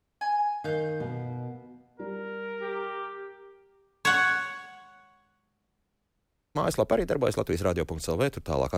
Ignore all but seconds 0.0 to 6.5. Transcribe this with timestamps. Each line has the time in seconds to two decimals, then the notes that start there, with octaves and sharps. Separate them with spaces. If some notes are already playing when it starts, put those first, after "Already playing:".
0.21 G#5
0.64 D#3 F5 G6
1.00 B2
1.99 G3 A#4
2.62 G4
4.05 C#5 F#5